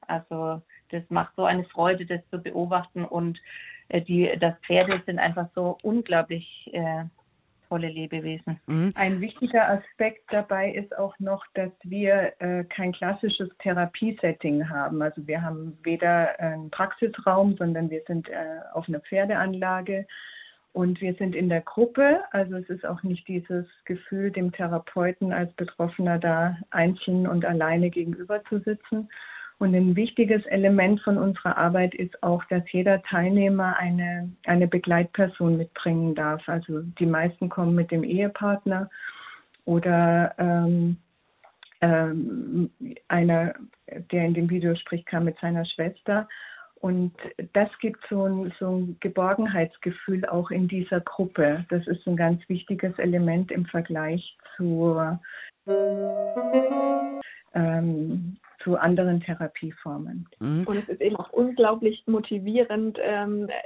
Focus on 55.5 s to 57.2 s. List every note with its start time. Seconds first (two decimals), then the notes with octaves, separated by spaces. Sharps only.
55.68 G3 D#5
56.02 E5
56.14 D#5
56.25 E5
56.36 B3
56.53 C4
56.58 E5
56.70 C#4 F5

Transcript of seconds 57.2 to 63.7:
ähm, zu anderen Therapieformen. Mhm. Und es ist eben auch unglaublich motivierend, ähm,